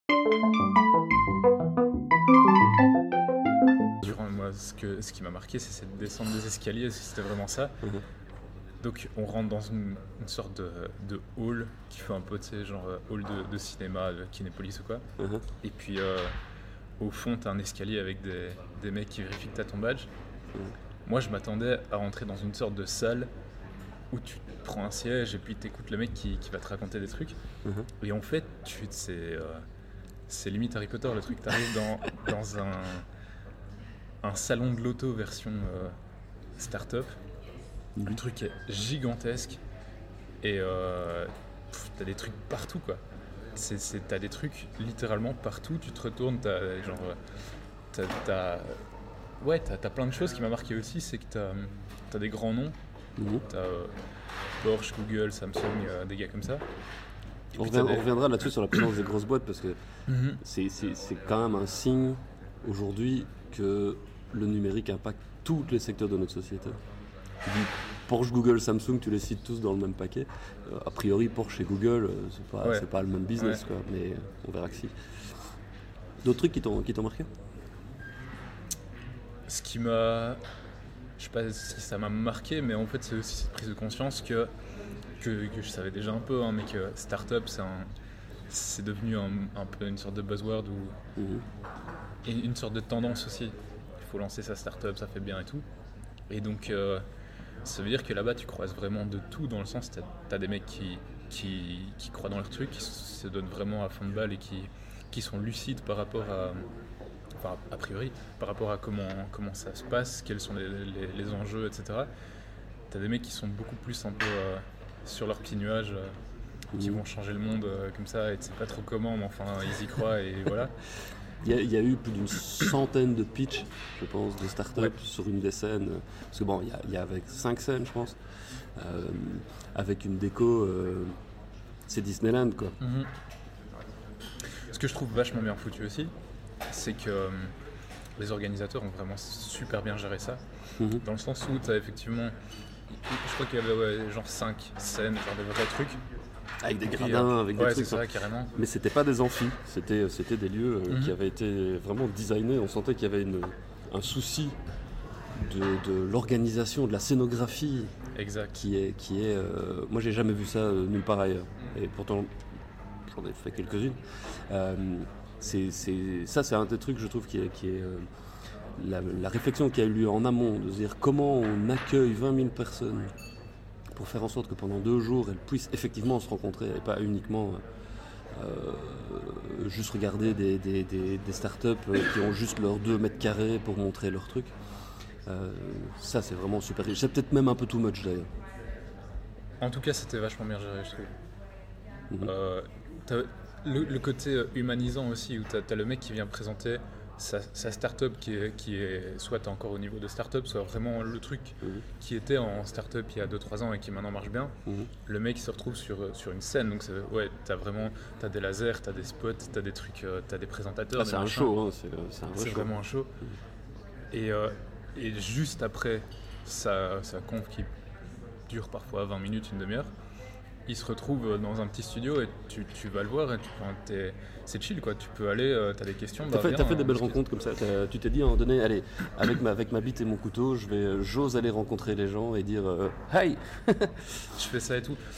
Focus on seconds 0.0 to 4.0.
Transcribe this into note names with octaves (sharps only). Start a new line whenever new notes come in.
D4 C6
A3
C6
A3
D6
G2
A3 B5
E3
A1 C6
G2
B3
E3
B3
D2
E3 B5
C4 D6
C6
G3 A5
B5
A2
B5
C4 A5
F3
F3 G5
C4
A2 F5
C4
A5
A2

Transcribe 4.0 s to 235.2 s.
Durant moi, ce, que, ce qui m'a marqué, c'est cette descente des escaliers, c'était vraiment ça. Mhm. Donc on rentre dans une, une sorte de, de hall qui fait un peu, tu sais, genre euh, hall de, de cinéma, de Kinépolis ou quoi. Mhm. Et puis euh, au fond, t'as un escalier avec des, des mecs qui vérifient que t'as ton badge. Mhm. Moi, je m'attendais à rentrer dans une sorte de salle où tu prends un siège et puis t'écoutes le mec qui, qui va te raconter des trucs. Mhm. Et en fait, c'est euh, c'est limite Harry Potter le truc. T'arrives dans, dans un, un salon de l'auto version euh, start-up. Le Mhm. truc est gigantesque et euh, t'as des trucs partout quoi. T'as des trucs littéralement partout. Tu te retournes, t'as genre euh, t'as, t'as- ouais t'as, plein de choses qui m'a marqué aussi. C'est que t'as, t'as des grands noms. Mhm. T'as euh, Porsche, Google, Samsung, euh, des gars comme ça. Et On, des- reviendra là-dessus sur la présence des grosses boîtes parce que Mhm. c'est c'est- c'est quand même un signe aujourd'hui que le numérique impacte tous les secteurs de notre société. Tu dis Porsche, Google, Samsung, tu les cites tous dans le même paquet. Euh, a priori, Porsche et Google, c'est pas, Ouais. c'est pas le même business, Ouais. quoi, mais on verra que si. D'autres trucs qui t'ont qui t'ont marqué? Ce qui m'a. Je sais pas si ça m'a marqué, mais en fait, c'est aussi cette prise de conscience que, que, je savais déjà un peu, hein, mais que startup, c'est un, c'est devenu un, peu une sorte de buzzword ou mhm. une sorte de tendance aussi. Il faut lancer sa startup, ça fait bien et tout. Et donc, euh, ça veut dire que là-bas, tu croises vraiment de tout, dans le sens, tu as, des mecs qui, qui, qui, croient dans leur truc, qui se donnent vraiment à fond de balle et qui, qui sont lucides par rapport à, a priori, par rapport à comment, comment ça se passe, quels sont les, les, enjeux, etc. Tu as des mecs qui sont beaucoup plus un peu euh, sur leur petit nuage, euh, qui mhm. vont changer le monde comme ça, et tu sais pas trop comment, mais enfin, ils y croient, et voilà. Il y, a, eu plus d'une centaine de pitchs, je pense, de start-up sur une des scènes. Parce que bon, il y, a, avec cinq scènes, je pense, euh, avec une déco. Euh, c'est Disneyland, quoi. Mhm. Ce que je trouve vachement bien foutu aussi, c'est que euh, les organisateurs ont vraiment super bien géré ça. Mhm. Dans le sens où tu as effectivement. Je crois qu'il y avait genre cinq scènes, genre des vrais trucs. Avec des gradins, avec des trucs. Ça, carrément. Mais c'était pas des amphis, c'était, c'était des lieux euh, qui mhm. avaient été vraiment designés. On sentait qu'il y avait une, un souci de, l'organisation, de la scénographie. Exact. Qui est. Qui est euh, moi, j'ai jamais vu ça euh, nulle part ailleurs. Et pourtant, j'en ai fait quelques-unes. C'est, ça, c'est un des trucs, je trouve, qui est. Qui est la, la, réflexion qui a eu lieu en amont, de se dire comment on accueille 20 000 personnes pour faire en sorte que pendant deux jours, elles puissent effectivement se rencontrer et pas uniquement euh, juste regarder des, des, des, startups qui ont juste leurs deux mètres carrés pour montrer leur truc. Euh, ça, c'est vraiment super riche. C'est peut-être même un peu too much d'ailleurs. En tout cas, c'était vachement bien géré, je trouve. Mhm. Euh, le, côté humanisant aussi, où tu as, le mec qui vient présenter sa, sa start-up qui est, qui est soit encore au niveau de start-up, soit vraiment le truc mhm. qui était en start-up il y a 2-3 ans et qui maintenant marche bien. Mhm. Le mec se retrouve sur, sur une scène, donc ouais, t'as vraiment as des lasers, t'as des spots, t'as des trucs, euh, t'as des présentateurs. Ah, c'est un show, hein, c'est vraiment un show. Mhm. Et, euh, et juste après sa, sa conf qui dure parfois 20 minutes, une demi-heure, il se retrouve dans un petit studio et tu, tu vas le voir et c'est chill quoi. Tu peux aller, euh, tu as des questions. T'as fait, as fait des belles rencontres comme ça. Tu t'es dit à un moment donné, allez, avec ma, avec ma bite et mon couteau, je vais, j'ose aller rencontrer les gens et dire euh, Hey Je fais ça et tout.